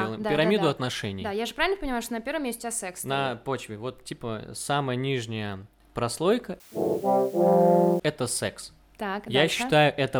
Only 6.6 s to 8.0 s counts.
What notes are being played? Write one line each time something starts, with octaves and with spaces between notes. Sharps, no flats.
C#2 F#2 A2 D3 E3 A3
C3 G3
F3 G3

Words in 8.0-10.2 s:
это секс. Так, Я дальше. считаю, это